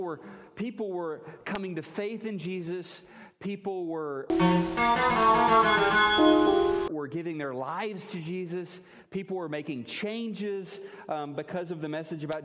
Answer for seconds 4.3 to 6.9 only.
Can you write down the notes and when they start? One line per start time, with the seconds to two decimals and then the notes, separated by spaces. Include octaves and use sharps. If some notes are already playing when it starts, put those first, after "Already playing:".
Already playing: E4 F#4
4.39 F3
4.77 A#3
4.96 B3
5.10 A#3
5.15 A3
5.34 A#3
5.48 A3
5.63 G#3
5.77 G3
5.90 G#3
6.18 D#4 F4
6.47 F4 G4